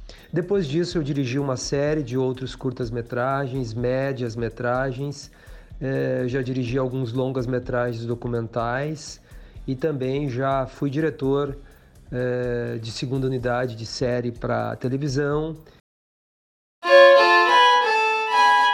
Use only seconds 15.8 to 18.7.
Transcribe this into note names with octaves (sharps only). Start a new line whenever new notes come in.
F4 C#5
F4 A4
B4 G#5
A4
G#5 B5